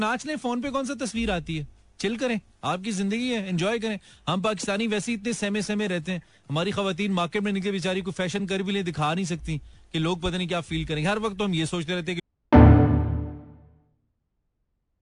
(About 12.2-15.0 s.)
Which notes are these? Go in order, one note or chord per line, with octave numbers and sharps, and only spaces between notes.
D#2 A2 D3 B3 D4